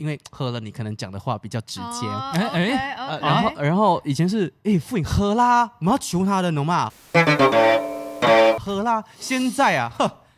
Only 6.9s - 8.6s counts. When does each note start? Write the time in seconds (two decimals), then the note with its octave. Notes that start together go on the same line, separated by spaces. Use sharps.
7.15 E3
7.27 D3
7.39 C3
7.52 A2
8.22 A#2
8.27 A2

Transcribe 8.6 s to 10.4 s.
喝啦。现在啊，呵，